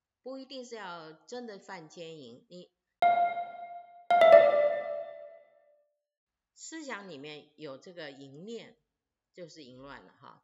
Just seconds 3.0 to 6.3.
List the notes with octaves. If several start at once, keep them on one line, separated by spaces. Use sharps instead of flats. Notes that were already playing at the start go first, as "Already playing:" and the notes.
F5
F5
E5
D5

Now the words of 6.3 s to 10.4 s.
思想里面有这个淫念，就是淫乱了哈。